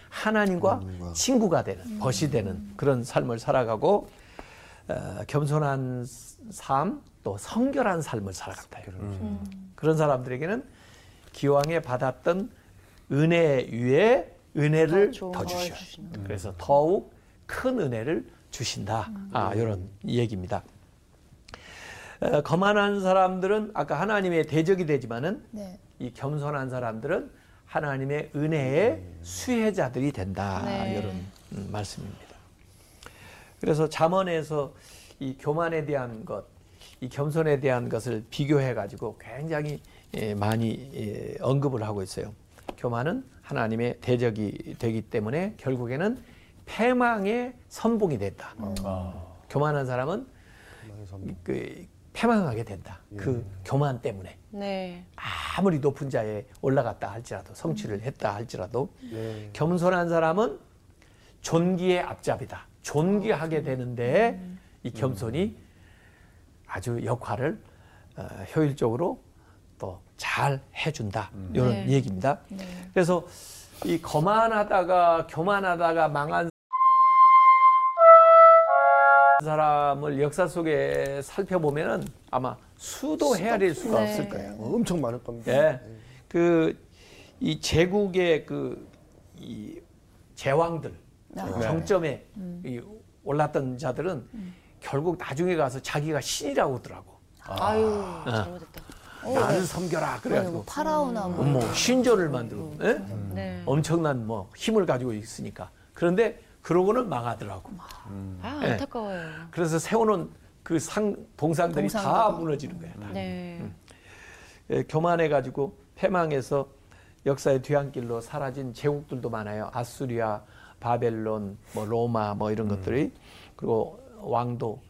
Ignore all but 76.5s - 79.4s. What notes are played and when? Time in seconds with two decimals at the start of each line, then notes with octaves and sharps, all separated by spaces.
76.74 C6
77.99 E5
78.68 C#5 F5 G#5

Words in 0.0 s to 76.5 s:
하나님과 하나님과. 친구가 되는 벗이 되는 그런 삶을 살아가고 어, 겸손한 삶또 성결한 삶을 살아간다. 그런 사람들에게는 기왕에 받았던 은혜 위에 은혜를 더 더. 주신다. 그래서 더욱 큰 은혜를 주신다. 아, 이런 얘기입니다. 어, 거만한 사람들은 아까 하나님의 대적이 되지만은 네. 이 겸손한 사람들은 하나님의 은혜의 수혜자들이 된다. 네. 이런 음, 말씀입니다. 그래서 잠언에서 이 교만에 대한 것, 이 겸손에 대한 것을 비교해 가지고 굉장히 예, 많이 예, 언급을 하고 있어요. 교만은 하나님의 대적이 되기 때문에 결국에는 패망의 선봉이 된다. 교만한 사람은 그 패망하게 된다. 그 교만 때문에. 네. 아무리 높은 자에 올라갔다 할지라도 성취를 했다 할지라도 네. 겸손한 사람은 존귀의 앞잡이다. 존귀하게 되는데 이 겸손이 아주 역할을 어, 효율적으로 또잘 해준다. 이런 네. 얘기입니다. 그래서 이 거만하다가 교만하다가 망한